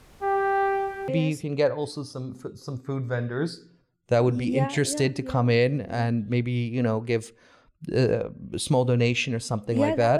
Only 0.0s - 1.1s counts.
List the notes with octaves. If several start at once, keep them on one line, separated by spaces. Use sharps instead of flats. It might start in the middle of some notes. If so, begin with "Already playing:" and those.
G4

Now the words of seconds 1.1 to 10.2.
maybe you yes. can get also some f- some food vendors that would be Yeah, interested yeah, to come in and maybe you know give uh, a small donation or something yeah, like that that.